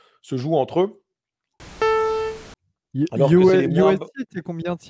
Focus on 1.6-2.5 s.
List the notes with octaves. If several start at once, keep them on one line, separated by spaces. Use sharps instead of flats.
A4